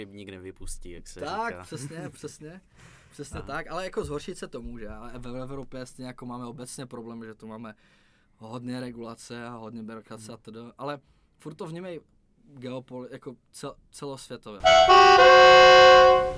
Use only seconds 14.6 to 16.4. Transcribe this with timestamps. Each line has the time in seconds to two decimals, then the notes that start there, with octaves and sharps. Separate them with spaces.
14.65 E5 F#5
14.89 F#4 G4
15.18 F#4 C5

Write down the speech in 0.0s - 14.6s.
rybník nevypustí, jak se tak, říká. přesně, přesně, přesně Aha. tak, ale jako zhoršit se to může. A v Evropě stejně jako máme obecně problém, že tu máme hodně regulace a hodně byrokracie hmm. a tedy, ale furt to vnímej geopol, jako cel, celosvětově.